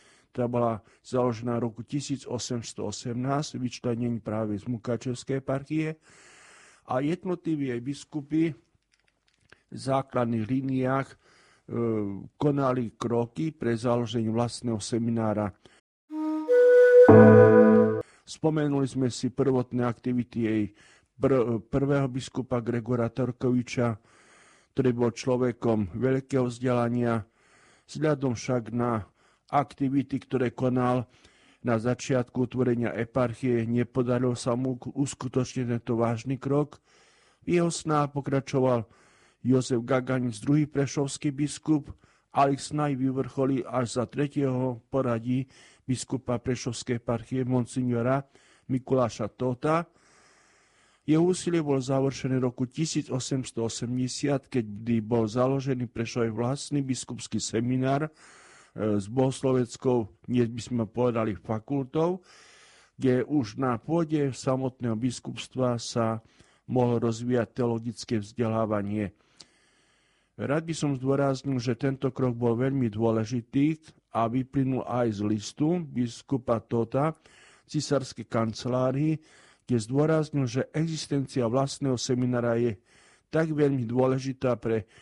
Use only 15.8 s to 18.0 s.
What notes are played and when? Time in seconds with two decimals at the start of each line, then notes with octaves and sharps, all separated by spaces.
16.10 D#4
16.48 B4
17.08 A2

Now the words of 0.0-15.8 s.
ktorá bola založená v roku 1818, vyčlenení práve z Mukačevskej eparchie a jednotliví jej biskupy v základných líniách uh, konali kroky pre založenie vlastného seminára.